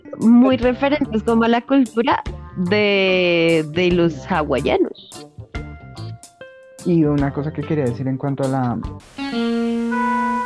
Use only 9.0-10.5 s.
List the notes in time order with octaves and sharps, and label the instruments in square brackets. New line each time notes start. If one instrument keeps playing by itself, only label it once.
[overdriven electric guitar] C#4
A#3
[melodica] B4